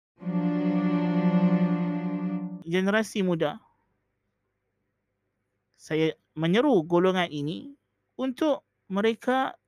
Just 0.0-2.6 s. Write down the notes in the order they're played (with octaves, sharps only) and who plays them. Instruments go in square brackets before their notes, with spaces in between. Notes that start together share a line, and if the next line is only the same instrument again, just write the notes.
[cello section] F3 F#3 D4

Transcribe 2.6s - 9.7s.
generasi muda, saya menyeru golongan ini untuk mereka